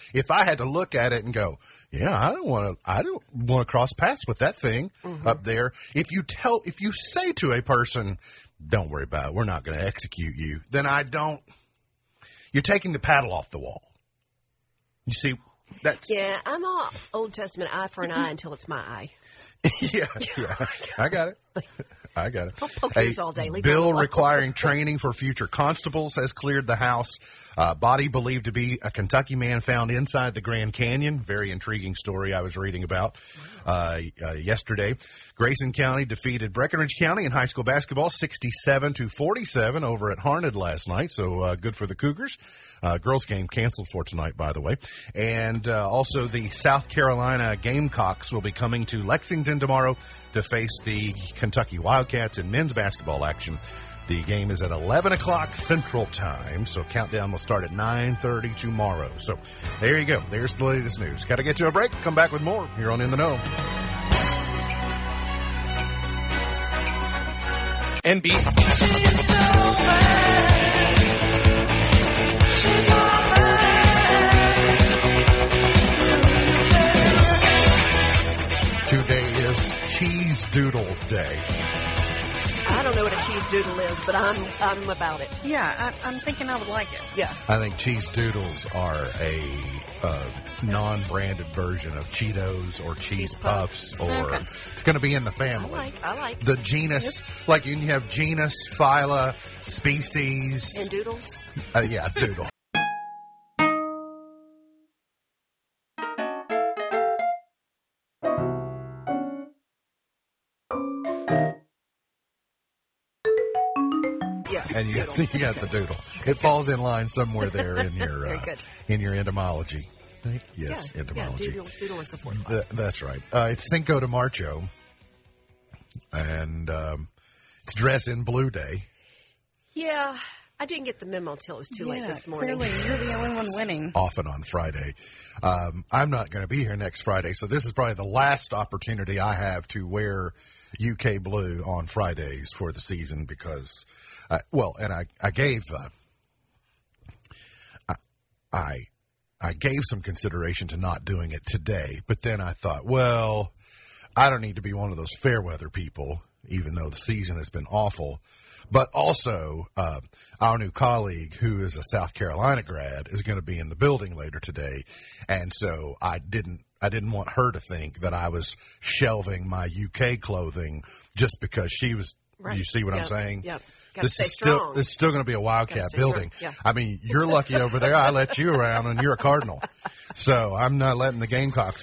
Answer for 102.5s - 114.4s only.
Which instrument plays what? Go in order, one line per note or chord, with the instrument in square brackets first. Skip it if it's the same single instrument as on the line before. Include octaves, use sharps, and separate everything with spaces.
[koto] G#5
D#4
[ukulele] D#4 A#4
C#4 D4 F#4 D#5
E4 A4 F5
G#4 D#5
G4 A4 F5
F5
[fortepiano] D4 E4 C5 D#5 C#6
C2 F#4
C#4 D4 F#5
[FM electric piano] C#4 B4 C5 [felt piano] D6
[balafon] F4 D5 E5
[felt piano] D#3 A#6 [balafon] D4 G4 C#5 [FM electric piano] E5 F5
[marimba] A4
B4
F#5
C#4
D#4
C5
F#3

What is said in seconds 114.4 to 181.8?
Yeah, and you, doodle. you got the doodle. It falls in line somewhere there in your uh, in your entomology. Yes, yeah, entomology. Yeah, doodle, doodle is the fourth Th- class. that's right. Uh, it's Cinco de Marcho, and um, it's dress in blue day. Yeah, I didn't get the memo till it was too late this morning. Clearly, you're the only one winning. often on Friday. Um, I'm not going to be here next Friday, so this is probably the last opportunity I have to wear UK blue on Fridays for the season because, uh, well, and I I gave uh, I, I gave some consideration to not doing it today, but then I thought, well, I don't need to be one of those fair weather people, even though the season has been awful. But also, uh, our new colleague, who is a South Carolina grad, is going to be in the building later today, and so I didn't. I didn't want her to think that I was shelving my UK clothing just because she was. Right. You see what I'm saying? Yep. Gotta This is still this is still going to be a Wildcat building. Yeah. I mean, you're lucky over there. I let you around, and you're a Cardinal, so I'm not letting the Gamecocks